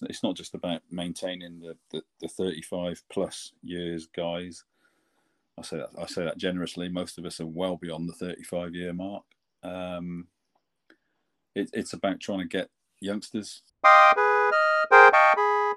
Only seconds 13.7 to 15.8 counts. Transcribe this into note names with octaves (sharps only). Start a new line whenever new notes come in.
D#5 F5 G5 C6 D6 D#6
G#4 B4
D#5 F6
G#4 A#4 C5 G5
D#5 F5 G5 A5 C#6
G#4 B5